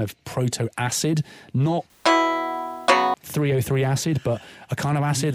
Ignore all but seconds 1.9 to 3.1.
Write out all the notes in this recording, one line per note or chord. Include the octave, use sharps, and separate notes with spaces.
B2 B3 E4
C#3 F#3 B3 F#4